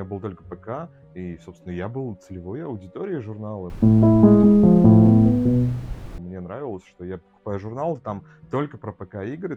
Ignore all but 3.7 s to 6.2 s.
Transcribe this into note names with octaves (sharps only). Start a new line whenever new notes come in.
A2
E4
G#3
G#3
F3
A2
B3
B3
B2